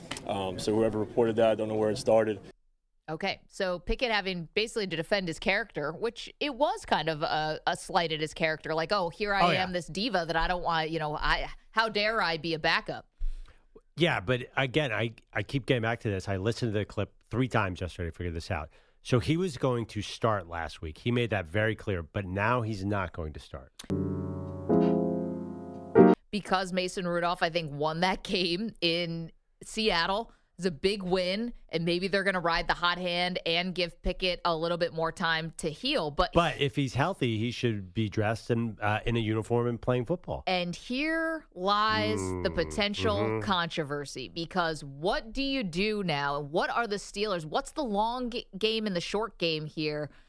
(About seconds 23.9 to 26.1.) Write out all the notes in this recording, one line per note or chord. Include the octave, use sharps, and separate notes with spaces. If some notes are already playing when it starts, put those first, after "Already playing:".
Already playing: F#2 D3 G3
F3 G#3 C4 E4
F#3 A#3 D#4 G4 A#4